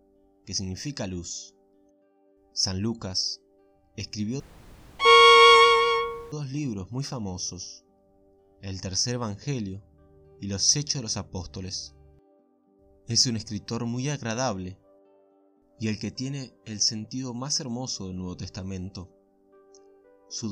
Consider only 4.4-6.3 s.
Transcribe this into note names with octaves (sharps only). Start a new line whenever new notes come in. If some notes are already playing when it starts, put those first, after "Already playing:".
A#4 C#6